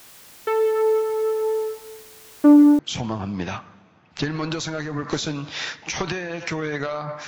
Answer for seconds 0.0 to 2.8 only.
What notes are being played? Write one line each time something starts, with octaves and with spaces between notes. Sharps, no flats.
A4
D4